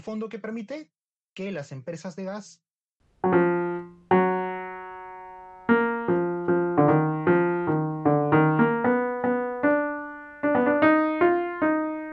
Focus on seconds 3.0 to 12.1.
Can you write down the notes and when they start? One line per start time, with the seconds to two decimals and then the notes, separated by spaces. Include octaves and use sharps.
3.24 F#3
3.32 F3
4.11 F#3
5.69 A#3
6.08 F3
6.48 F3
6.78 D3
6.88 D#3
7.27 F3
7.67 D#3
8.05 D3
8.32 D#3
8.59 A#3
8.84 B3
9.24 B3
9.63 D4
10.43 D4
10.55 B3
10.66 D4
10.82 D#4
11.21 F4
11.62 D#4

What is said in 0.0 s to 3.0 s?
fondo que permite que las empresas de gas